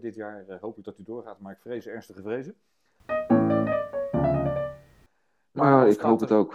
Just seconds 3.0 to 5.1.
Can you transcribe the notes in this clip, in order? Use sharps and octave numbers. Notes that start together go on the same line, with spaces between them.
D#5
A2 E3 A3 C#4 C#5
D5
D#5
D5
C#5
D2 C#3 F3 D5
E5
D#5
D5
D5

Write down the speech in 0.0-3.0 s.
Dit jaar hoop ik dat u doorgaat, maar ik vrees ernstige vrezen.